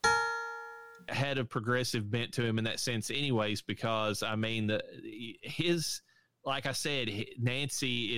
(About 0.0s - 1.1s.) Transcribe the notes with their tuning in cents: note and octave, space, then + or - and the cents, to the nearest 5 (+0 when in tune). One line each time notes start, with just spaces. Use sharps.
A#4 -15 G#5 +30